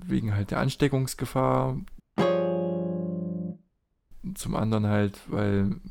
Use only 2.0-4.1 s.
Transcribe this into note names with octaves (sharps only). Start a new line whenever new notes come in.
G2 F3 G#4 C#5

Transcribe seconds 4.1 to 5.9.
zum anderen halt, weil